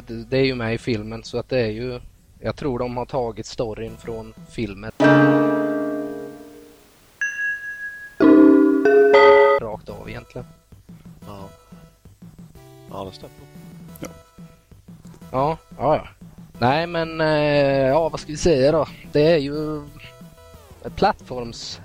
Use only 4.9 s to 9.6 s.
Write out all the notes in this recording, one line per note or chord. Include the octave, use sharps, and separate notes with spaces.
C#3 A3 A#3 D4 D#5 G6
G#6
C#4 D#4 G4
G#4
G#4 C#5 A5 D#6 B6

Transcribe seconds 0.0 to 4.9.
det, det är ju med i filmen så att det är ju jag tror de har tagit storyn från filmen